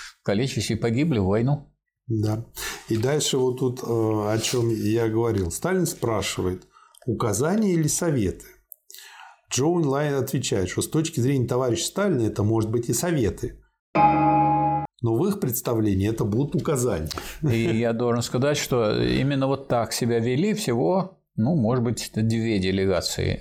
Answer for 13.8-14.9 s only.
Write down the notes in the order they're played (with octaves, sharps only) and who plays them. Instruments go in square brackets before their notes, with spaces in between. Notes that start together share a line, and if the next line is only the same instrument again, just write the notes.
[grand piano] D2 D7 D#7 [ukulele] D#4 C5 [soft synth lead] G#5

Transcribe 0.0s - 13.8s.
количестве погибли в войну. Да. И дальше вот тут э, о чем я говорил. Сталин спрашивает, указания или советы? Чжоу Эньлай отвечает, что с точки зрения товарища Сталина это может быть и советы.